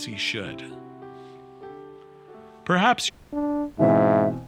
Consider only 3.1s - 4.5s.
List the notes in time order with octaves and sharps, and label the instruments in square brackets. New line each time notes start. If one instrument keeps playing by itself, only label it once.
[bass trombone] D4
[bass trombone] G#2 [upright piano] B2 E3 C4 [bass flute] E5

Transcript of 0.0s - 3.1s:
he should. Perhaps